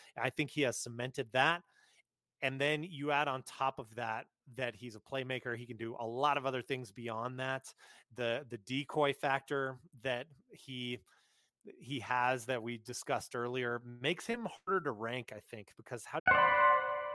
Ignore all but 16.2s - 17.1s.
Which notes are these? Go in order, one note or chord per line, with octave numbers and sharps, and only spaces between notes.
C5 D5 F#5 B5